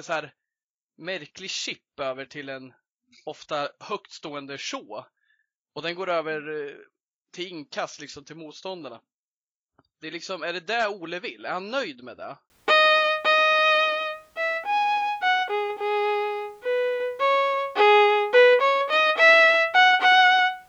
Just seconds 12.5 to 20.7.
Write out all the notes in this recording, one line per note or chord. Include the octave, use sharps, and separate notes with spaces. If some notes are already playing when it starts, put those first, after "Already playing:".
D#5
D#5
E5
G#5
F#5
G#4
G#4
B4
C#5
G#4
B4
C#5
D#5
E5
F#5
F#5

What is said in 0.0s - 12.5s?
så här märklig chip över till en ofta högt stående Shaw. Och den går över eh, till inkast liksom till motståndarna. Det är liksom, är det det Ole vill? Är han nöjd med det?